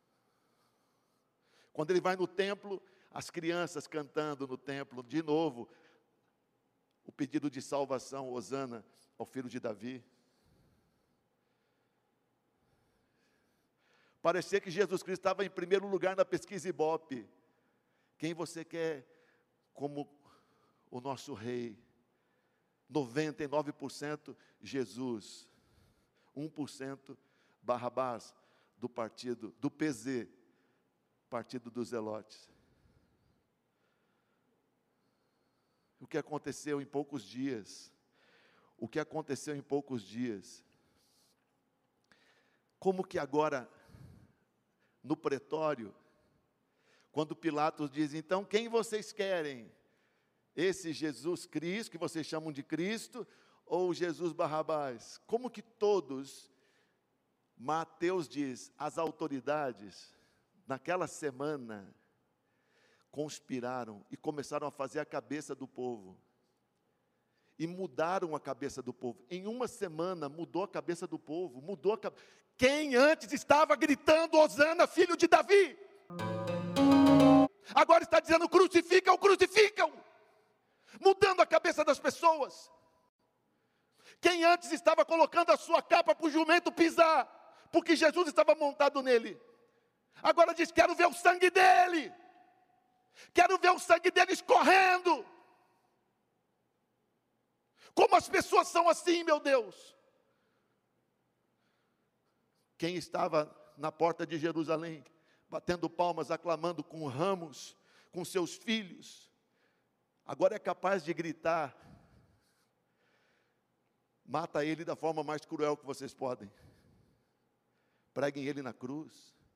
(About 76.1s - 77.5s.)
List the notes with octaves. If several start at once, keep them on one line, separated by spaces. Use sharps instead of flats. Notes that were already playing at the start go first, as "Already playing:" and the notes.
Already playing: F3
A2
F3
F#2 C#4
D#4
D#3 F#3 C#4
C4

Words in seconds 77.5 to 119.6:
Agora está dizendo: crucificam, crucificam, mudando a cabeça das pessoas. Quem antes estava colocando a sua capa para o jumento pisar, porque Jesus estava montado nele, agora diz: quero ver o sangue dele, quero ver o sangue dele escorrendo. Como as pessoas são assim, meu Deus. Quem estava na porta de Jerusalém batendo palmas, aclamando com ramos, com seus filhos, agora é capaz de gritar: mata ele da forma mais cruel que vocês podem, preguem ele na cruz.